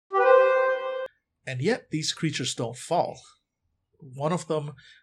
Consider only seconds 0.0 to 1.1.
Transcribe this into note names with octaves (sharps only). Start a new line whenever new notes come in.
G4
B4
C5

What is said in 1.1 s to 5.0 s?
And yet these creatures don't fall. One of them